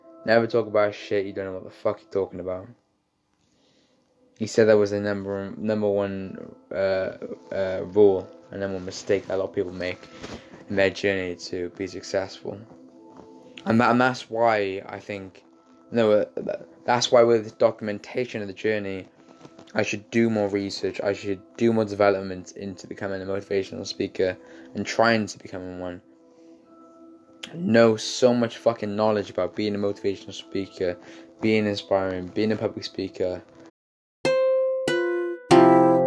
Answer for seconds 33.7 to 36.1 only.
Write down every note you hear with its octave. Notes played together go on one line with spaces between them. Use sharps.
C5
F4 B4
C3 F3 E4 G4